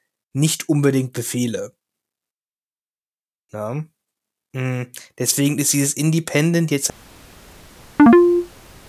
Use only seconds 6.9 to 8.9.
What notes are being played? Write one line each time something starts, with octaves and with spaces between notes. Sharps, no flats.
D4
A#3
F4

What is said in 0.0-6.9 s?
nicht unbedingt Befehle. Ja. Mm, Deswegen ist dieses Independent jetzt